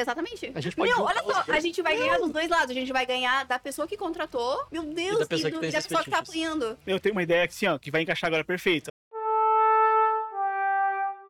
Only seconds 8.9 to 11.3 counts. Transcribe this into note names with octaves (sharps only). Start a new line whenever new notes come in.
A4
G4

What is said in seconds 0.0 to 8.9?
exatamente. A gente pode Meu, olha só, a gente vai ganhar dos dois lados. A gente vai ganhar da pessoa que contratou, meu Deus, E da pessoa que do- tem e da pessoa que tá apanhando. Eu tenho uma ideia que, assim, ó, que vai encaixar agora perfeito.